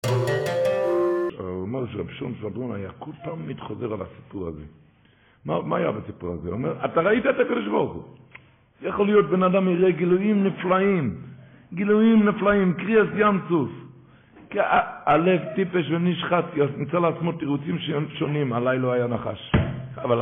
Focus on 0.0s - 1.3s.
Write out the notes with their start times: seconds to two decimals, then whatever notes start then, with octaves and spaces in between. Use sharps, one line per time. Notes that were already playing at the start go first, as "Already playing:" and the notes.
0.04 C3
0.08 B2 G4
0.18 F4
0.26 D3 G4
0.46 F3
0.65 G3
0.84 F4